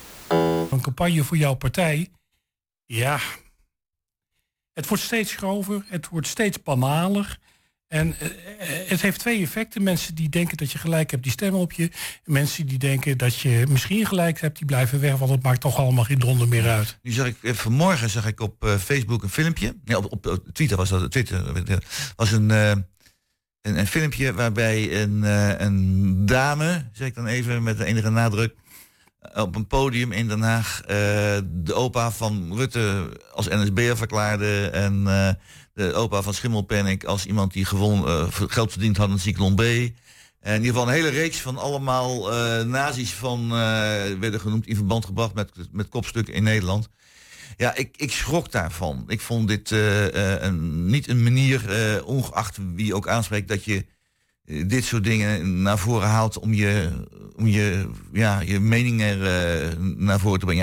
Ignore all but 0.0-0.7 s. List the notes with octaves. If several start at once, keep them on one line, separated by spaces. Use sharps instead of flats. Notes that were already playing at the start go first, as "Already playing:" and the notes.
E2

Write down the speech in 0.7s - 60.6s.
een campagne voor jouw partij, ja, het wordt steeds grover, het wordt steeds banaler. En eh, eh, het heeft twee effecten. Mensen die denken dat je gelijk hebt, die stemmen op je. En mensen die denken dat je misschien gelijk hebt, die blijven weg, want het maakt toch allemaal geen donder meer uit. Nu zag ik eh, vanmorgen zag ik op Facebook een filmpje. Nee, op, op, Twitter was dat. Twitter was een, een, filmpje waarbij een, een dame, zeg ik dan even met de enige nadruk, op een podium in Den Haag eh, de opa van Rutte als NSB'er verklaarde en eh, de opa van Schimmelpenninck als iemand die gewoon eh, geld verdiend had aan Cyclone B. En in ieder geval een hele reeks van allemaal nazi's van, werden genoemd in verband gebracht met, met kopstukken in Nederland. Ja, ik, ik schrok daarvan. Ik vond dit een, niet een manier, ongeacht wie ook aanspreekt, dat je dit soort dingen naar voren haalt om je, om je, ja, je mening er eh, naar voren te brengen.